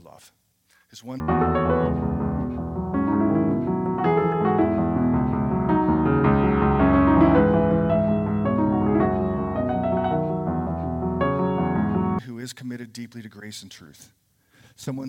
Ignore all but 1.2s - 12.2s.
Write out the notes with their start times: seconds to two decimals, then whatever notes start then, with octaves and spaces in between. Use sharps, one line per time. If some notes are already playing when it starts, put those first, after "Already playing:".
Already playing: D#2
1.28 E2 F#4
1.41 A4
1.47 E2
1.55 C#5
1.65 E2 B4
1.83 C#2
2.02 C#2
2.20 C#2
2.38 B2
2.57 E2
2.75 F#3
2.93 G#2 C#4
3.07 D#4
3.12 G#2
3.20 E4
3.30 D#3
3.35 E4
3.48 B2
3.67 F#3
3.86 F#3
3.98 F#4
4.04 E3 G#4
4.17 E3 A4
4.32 G#4
4.41 G#2 F#4
4.58 E2 E4
4.78 E2
4.96 B2
5.13 C#2
5.33 C#2
5.51 F#3
5.69 F#3 D#4
5.88 D#2
6.05 C#3
6.24 C#2
6.43 F#3
6.61 C#2
6.79 F#2 C#4
6.93 F#2 C#4
7.07 D#4
7.16 E3 E4
7.35 G#2 B4
7.54 E3
7.71 E3
7.90 G#2 E5
8.08 G#2
8.26 G#2
8.45 B2 C#5
8.58 D#4
8.63 C#2
8.72 F#4
8.81 C#2
8.86 G#4
8.95 E4
9.00 F#2 F#4
9.19 F#3
9.37 F#2
9.55 B2 D#5
9.69 F#5
9.74 F#3
9.83 E5
9.92 F#3 F#5
10.04 F#5
10.11 D#3 E5
10.29 F#3
10.47 E2
10.66 E2
10.83 B2
11.02 F#3
11.21 C#3 C#5
11.39 F#3
11.58 E2
11.75 G#2
11.95 F#3